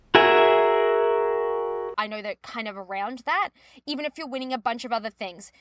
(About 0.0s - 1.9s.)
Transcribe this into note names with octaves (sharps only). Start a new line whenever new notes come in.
F#4 G#4 A#4 E5 G#5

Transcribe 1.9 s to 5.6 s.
I know they're kind of around that. Even if you're winning a bunch of other things.